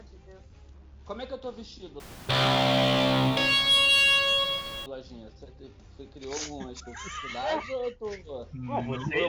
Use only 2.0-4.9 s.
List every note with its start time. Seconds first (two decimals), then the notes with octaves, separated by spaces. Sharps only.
2.29 C2
3.37 C#5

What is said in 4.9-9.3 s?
Lojinha? Você, te- você criou alguma especificidade ou eu tô. então. Pô, você,